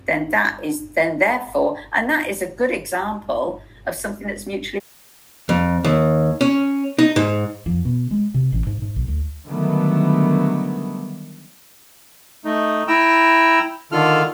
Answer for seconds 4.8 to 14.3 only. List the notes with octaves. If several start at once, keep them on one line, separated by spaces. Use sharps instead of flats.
F2
D#2
C#4
D#4
G#2
F2
B2
G#3
C3
A1
G#2
G#2
B1
D2
D3 D#3 F#3 G3 A3 B3
A3 D#4
E4 G5 A#5 E6
D3 D#3 F4 A4 F6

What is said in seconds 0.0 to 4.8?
then that is then therefore, and that is a good example of something that's mutually